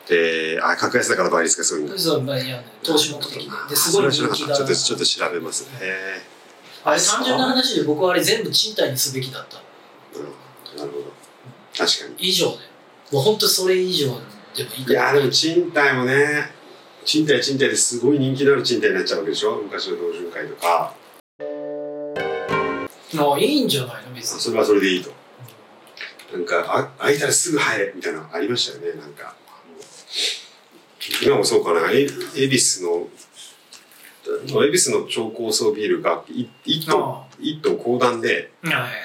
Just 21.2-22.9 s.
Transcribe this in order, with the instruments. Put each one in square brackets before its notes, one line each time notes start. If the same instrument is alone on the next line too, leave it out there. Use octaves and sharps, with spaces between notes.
[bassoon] D3 [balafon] C5
[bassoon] G4 [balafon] A#4 [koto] C5 F#5 [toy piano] D#5
[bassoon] F2 [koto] A3 C4 A#4 [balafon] C#4 [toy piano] G4 C5 C6